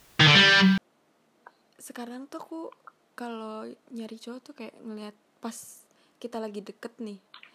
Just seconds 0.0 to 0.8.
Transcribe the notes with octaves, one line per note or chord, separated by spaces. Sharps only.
D#3
D3
G3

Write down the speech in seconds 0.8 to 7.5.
sekarang tuh aku kalau nyari cowok tuh kayak ngeliat pas kita lagi deket nih.